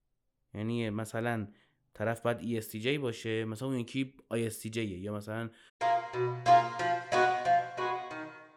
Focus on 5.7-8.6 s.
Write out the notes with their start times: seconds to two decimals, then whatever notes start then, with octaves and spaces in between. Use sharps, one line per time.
5.81 A#3 F4 G#4
6.13 B2
6.46 A#3 F4 G#4
6.79 F3
7.12 G#3 B3 F#4
7.45 F3
7.77 G#3 B3 F#4
8.11 D#3